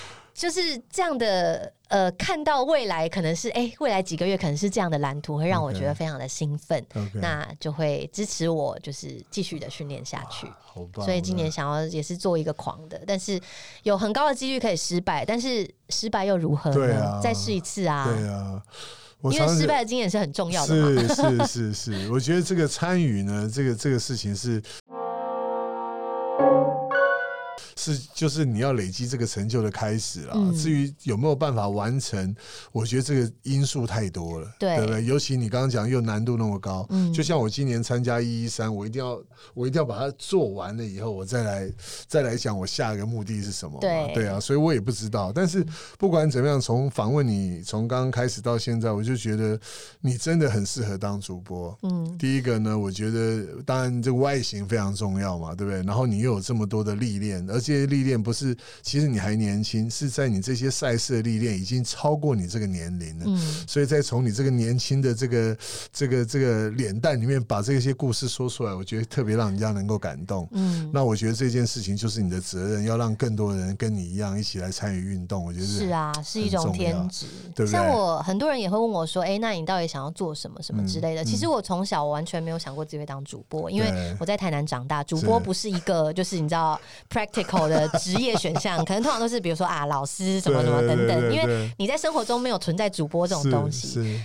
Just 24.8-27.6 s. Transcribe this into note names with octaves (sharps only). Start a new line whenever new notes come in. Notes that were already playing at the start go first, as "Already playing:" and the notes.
F3 A#3 C4
D3 C#4 C5 C#5 G5
B4 C#5 F5 F#6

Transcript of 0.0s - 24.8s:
就是这样的，呃，看到未来可能是，哎，未来几个月可能是这样的蓝图，会让我觉得非常的兴奋，那就会支持我，就是继续的训练下去。所以今年想要也是做一个狂的，但是有很高的几率可以失败，但是失败又如何呢？再试一次啊！对啊。因为失败的经验是很重要的。是是是是， 我觉得这个参与呢，这个这个事情是